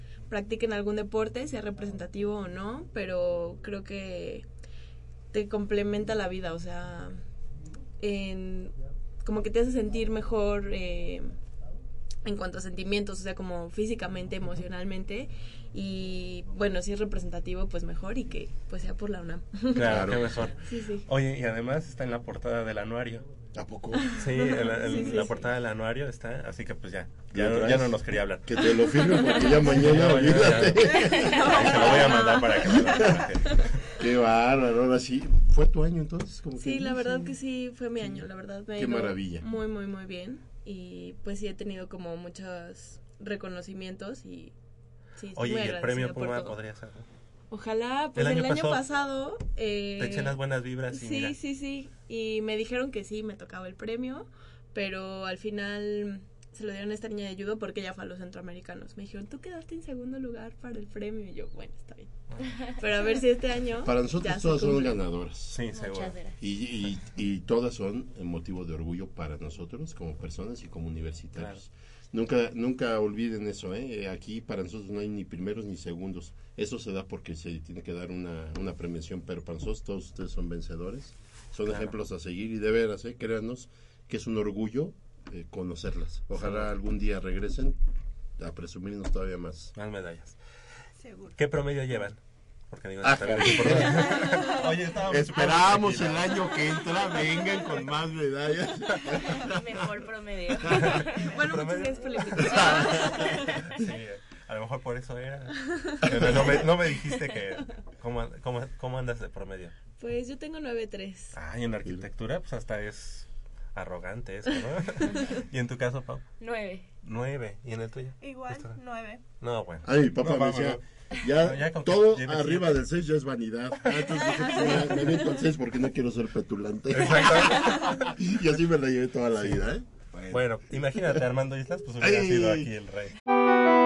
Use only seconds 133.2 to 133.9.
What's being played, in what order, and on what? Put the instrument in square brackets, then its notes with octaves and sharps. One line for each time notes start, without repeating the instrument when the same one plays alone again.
[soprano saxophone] B3 [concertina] G4 G5
[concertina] F#4 F#5
E4 E5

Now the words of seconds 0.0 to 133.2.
practiquen algún deporte, sea representativo o no, pero creo que te complementa la vida, o sea, en, como que te hace sentir mejor eh, en cuanto a sentimientos, o sea, como físicamente, emocionalmente, y bueno, si es representativo, pues mejor y que pues sea por la UNAM. Claro, qué mejor. Sí, sí. Oye, y además está en la portada del anuario. ¿A poco? Sí, en la, en Sí, sí, la sí. portada del anuario está, así que pues ya, ¿Lo ya, no- ya no nos quería hablar. Que te lo firme porque ya mañana, Ya, olvídate. ya. Ahí se lo voy a mandar para que me lo para que- Qué bárbaro, ahora sí. ¿Fue tu año entonces? Como Sí, que la verdad que sí fue mi año, la verdad me Qué ido maravilla. Muy, muy, muy bien. Y pues sí he tenido como muchos reconocimientos y sí, Oye, muy y el premio por Puma podría ser. Ojalá, pues El el año pasado pasado... eh, Te eché las buenas vibras y Sí, mira. sí, sí. Y me dijeron que sí, me tocaba el premio, pero al final se lo dieron a esta niña de judo porque ella fue a los centroamericanos. Me dijeron, tú quedaste en segundo lugar para el premio. Y yo, bueno, está bien. Pero a ver si este año... Para nosotros todas son ganadoras. Sí, seguro. Y, y, y todas son motivo de orgullo para nosotros como personas y como universitarios. Nunca, nunca olviden eso, ¿eh? Aquí para nosotros no hay ni primeros ni segundos. Eso se da porque se tiene que dar una, una premiación, pero para nosotros todos ustedes son vencedores. Son Claro. ejemplos a seguir y de veras, ¿eh? Créanos que es un orgullo eh, conocerlas. Ojalá algún día regresen a presumirnos todavía más. Más medallas. Seguro. ¿Qué promedio llevan? Porque digo, Ah. Oye, estábamos Esperamos el año que entra, vengan con más medallas. Mejor promedio. Bueno, muchas gracias por la invitación. Sí, a lo mejor por eso era. Pero no me, no me dijiste que. ¿cómo, cómo, cómo andas de promedio? Pues yo tengo 9-3. Ah, y en arquitectura, pues hasta es arrogante eso, ¿no? y en tu caso, Pau, Nueve. nueve. ¿Y en el tuyo? Igual, nueve. No, bueno. Ay, papá No, me decía, ya, No, ya todo arriba siete. del 6 ya es vanidad. Ah, Entonces dije, pues, me, me aviento al 6 porque no quiero ser petulante. Exacto. y así me la llevé toda la vida, ¿eh? Bueno, imagínate Armando Islas, pues hubiera Ay. sido aquí el rey.